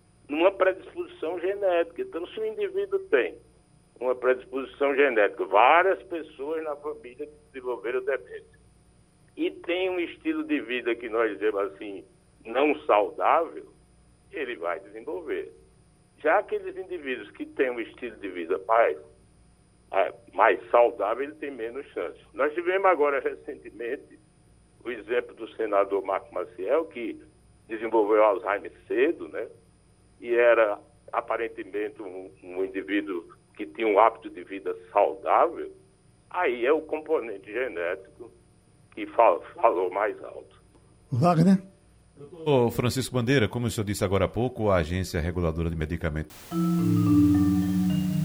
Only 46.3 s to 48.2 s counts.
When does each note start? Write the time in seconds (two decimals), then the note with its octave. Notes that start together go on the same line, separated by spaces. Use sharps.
46.51 F3 E4
46.79 A2 D4
46.96 D#4
47.07 F#2 D4
47.34 F#3
47.62 F#3
47.90 D#3